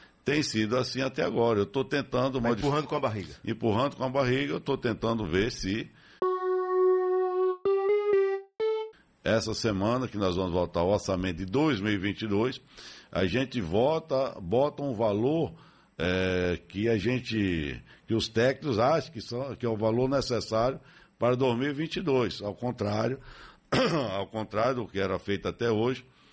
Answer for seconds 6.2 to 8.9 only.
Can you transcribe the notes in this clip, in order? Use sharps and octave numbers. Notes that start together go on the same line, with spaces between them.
F#4
G4
G#4
G4
A4